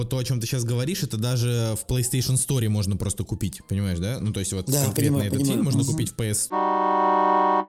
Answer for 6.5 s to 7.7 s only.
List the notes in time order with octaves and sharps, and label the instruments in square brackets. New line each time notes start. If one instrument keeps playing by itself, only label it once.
[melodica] G3 D#4 F#4